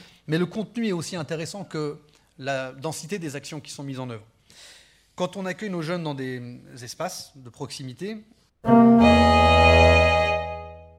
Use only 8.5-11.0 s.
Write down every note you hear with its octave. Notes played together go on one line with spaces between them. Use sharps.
C3 A#3
E2 G#4 D#5